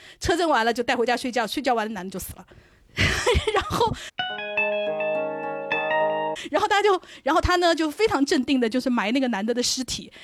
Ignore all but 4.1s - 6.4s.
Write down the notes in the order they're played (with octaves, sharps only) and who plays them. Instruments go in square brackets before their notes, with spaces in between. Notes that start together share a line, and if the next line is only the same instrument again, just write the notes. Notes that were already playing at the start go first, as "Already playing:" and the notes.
[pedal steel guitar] F#5
[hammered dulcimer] G#3
[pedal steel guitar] G#5
[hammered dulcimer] G#3 [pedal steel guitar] A5
[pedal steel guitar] G#5
[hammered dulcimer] D#3
[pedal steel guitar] A5
[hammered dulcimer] C#4
C#4
[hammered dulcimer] D#3 [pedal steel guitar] A5
[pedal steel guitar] A#5
[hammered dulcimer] G#3
[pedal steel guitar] A#5